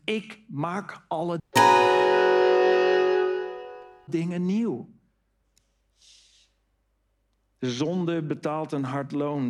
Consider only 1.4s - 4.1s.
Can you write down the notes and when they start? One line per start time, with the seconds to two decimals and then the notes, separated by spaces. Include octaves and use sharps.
1.56 F#4 G#4 B4 C#5 G#5 A#5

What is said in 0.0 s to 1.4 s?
Ik maak alle